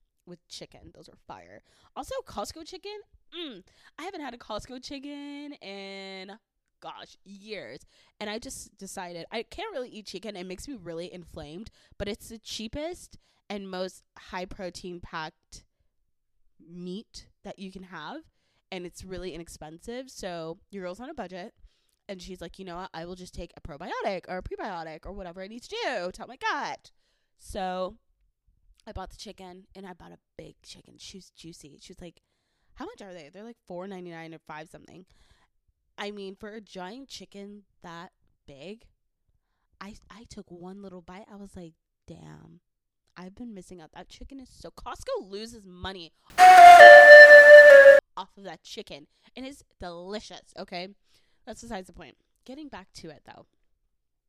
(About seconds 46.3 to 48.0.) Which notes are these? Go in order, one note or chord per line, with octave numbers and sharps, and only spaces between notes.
F#5
F5
F5
D5
C#5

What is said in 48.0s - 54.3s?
off of that chicken. And it's delicious, okay? That's besides the point. Getting back to it though.